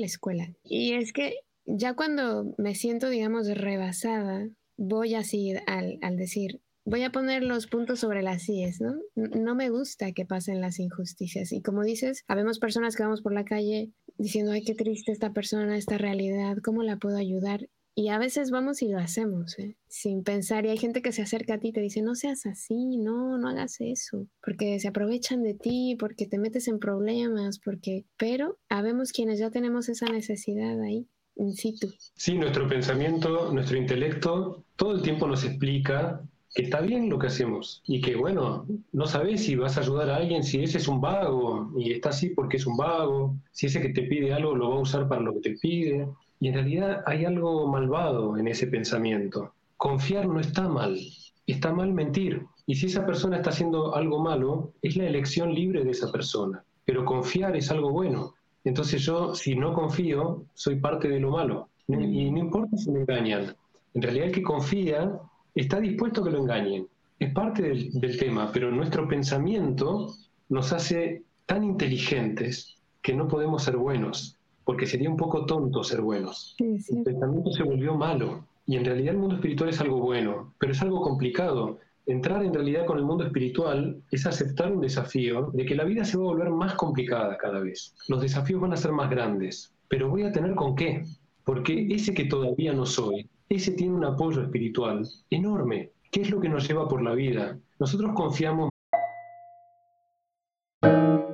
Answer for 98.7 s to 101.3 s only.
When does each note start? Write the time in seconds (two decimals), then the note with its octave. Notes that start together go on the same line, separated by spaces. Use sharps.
98.93 F5
100.83 E3 D#4 A#4 C#5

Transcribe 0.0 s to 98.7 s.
la escuela. Y es que ya cuando me siento, digamos, rebasada, voy así al, al decir, voy a poner los puntos sobre las IES, ¿no? No me gusta que pasen las injusticias. Y como dices, habemos personas que vamos por la calle diciendo, ay, qué triste esta persona, esta realidad, ¿cómo la puedo ayudar? Y a veces vamos y lo hacemos, ¿eh? sin pensar. Y hay gente que se acerca a ti y te dice, no seas así, no, no hagas eso, porque se aprovechan de ti, porque te metes en problemas, porque... Pero habemos quienes ya tenemos esa necesidad ahí. In situ. Sí, nuestro pensamiento, nuestro intelecto, todo el tiempo nos explica que está bien lo que hacemos y que, bueno, no sabes si vas a ayudar a alguien, si ese es un vago y está así porque es un vago, si ese que te pide algo lo va a usar para lo que te pide. Y en realidad hay algo malvado en ese pensamiento. Confiar no está mal, está mal mentir. Y si esa persona está haciendo algo malo, es la elección libre de esa persona. Pero confiar es algo bueno. Entonces yo, si no confío, soy parte de lo malo. Y no importa si me engañan. En realidad el que confía está dispuesto a que lo engañen. Es parte del, tema, pero nuestro pensamiento nos hace tan inteligentes que no podemos ser buenos, porque sería un poco tonto ser buenos. El pensamiento se volvió malo y en realidad el mundo espiritual es algo bueno, pero es algo complicado. Entrar en realidad con el mundo espiritual es aceptar un desafío de que la vida se va a volver más complicada cada vez. Los desafíos van a ser más grandes, pero voy a tener con qué, porque ese que todavía no soy, ese tiene un apoyo espiritual enorme. ¿Qué es lo que nos lleva por la vida? Nosotros confiamos